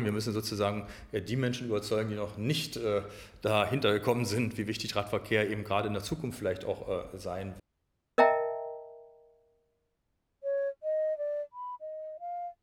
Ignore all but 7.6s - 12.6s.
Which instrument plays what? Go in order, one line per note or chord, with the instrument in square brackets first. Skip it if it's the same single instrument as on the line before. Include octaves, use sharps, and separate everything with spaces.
[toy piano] A#4 D#5 E5 G5 A5 A#5
[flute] C#5
D#5
D5
B5
D#5
F5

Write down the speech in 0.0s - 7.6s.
Wir müssen sozusagen die Menschen überzeugen, die noch nicht äh, dahinter gekommen sind, wie wichtig Radverkehr eben gerade in der Zukunft vielleicht auch äh, sein